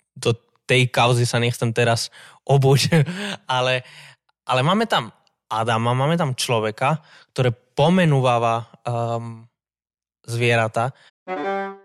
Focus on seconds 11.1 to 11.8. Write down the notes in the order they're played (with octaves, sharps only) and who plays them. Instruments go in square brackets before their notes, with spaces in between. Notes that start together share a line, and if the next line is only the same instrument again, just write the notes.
[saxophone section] F#3
D3
G3